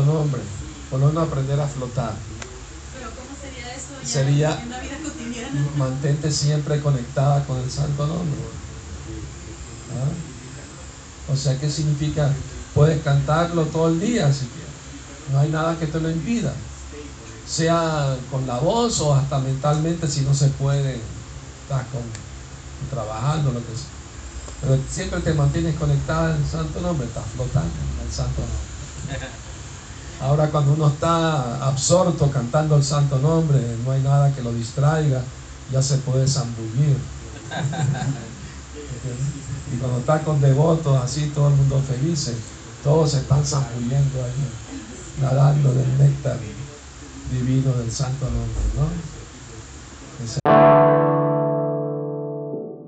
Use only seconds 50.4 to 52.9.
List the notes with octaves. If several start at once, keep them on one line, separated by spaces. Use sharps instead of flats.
D3 E3 A3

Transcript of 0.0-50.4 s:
nombre. Por lo menos aprender a flotar. ¿Pero cómo sería eso ya sería, en la vida cotidiana? Mantente siempre conectada con el santo nombre. ¿Ah? O sea, ¿qué significa? Puedes cantarlo todo el día si quieres. No hay nada que te lo impida sea con la voz o hasta mentalmente si no se puede, estás con, trabajando, lo que sea. Pero siempre te mantienes conectada al santo nombre, estás flotando en el santo nombre. Ahora cuando uno está absorto cantando el santo nombre, no hay nada que lo distraiga, ya se puede zambullir. Y cuando está con devotos así, todo el mundo feliz, todos se están zambulliendo ahí, nadando del néctar divino del santo nombre, ¿no? Esa